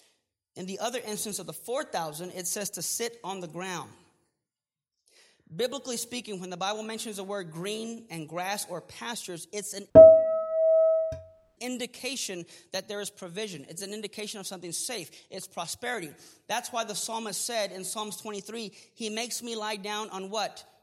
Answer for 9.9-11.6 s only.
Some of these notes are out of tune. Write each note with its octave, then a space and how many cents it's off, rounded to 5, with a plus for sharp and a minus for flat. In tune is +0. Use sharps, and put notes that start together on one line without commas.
E5 -40